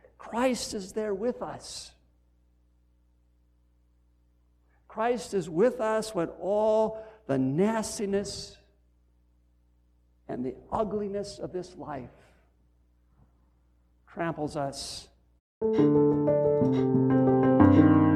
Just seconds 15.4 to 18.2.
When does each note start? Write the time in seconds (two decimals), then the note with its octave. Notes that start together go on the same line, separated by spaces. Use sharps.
15.62 A3
15.78 D3
15.95 A4
16.11 A4
16.27 D4
16.45 A4
16.61 C3
16.77 G4
16.94 C3
17.10 C4
17.27 G4
17.43 C4
17.60 G2
17.76 D#3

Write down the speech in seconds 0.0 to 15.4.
Christ is there with us. Christ is with us when all the nastiness and the ugliness of this life tramples us